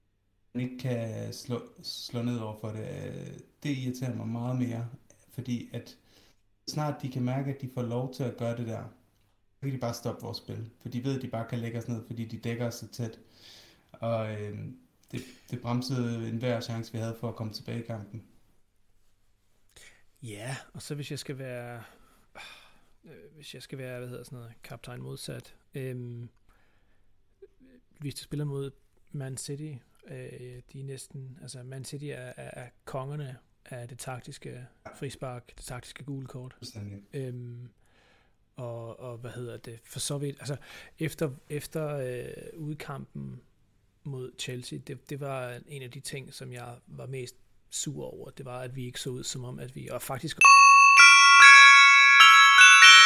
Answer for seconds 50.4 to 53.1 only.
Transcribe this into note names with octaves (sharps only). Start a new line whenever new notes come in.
C#6 E7
F6 B6 D7 E7
F6 G#6 C#7
E6 G#6 F7
F#6 E7
F#6 A#6 D7 E7 G7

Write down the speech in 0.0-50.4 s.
han ikke kan slå, slå ned over for det. Det irriterer mig meget mere, fordi at snart de kan mærke, at de får lov til at gøre det der, så kan de bare stoppe vores spil. For de ved, at de bare kan lægge os ned, fordi de dækker os så tæt. Og øh, det, det bremsede enhver chance, vi havde for at komme tilbage i kampen. Ja, og så hvis jeg skal være øh, hvis jeg skal være, hvad hedder sådan noget, kaptajn modsat, øh, hvis du spiller mod Man City, øh, de er næsten, altså Man City er, er, er kongerne af det taktiske frispark, det taktiske gule kort. Øhm, og, og hvad hedder det, for så vidt, altså efter, efter øh, udkampen mod Chelsea, det, det var en af de ting, som jeg var mest sur over, det var, at vi ikke så ud som om, at vi, og faktisk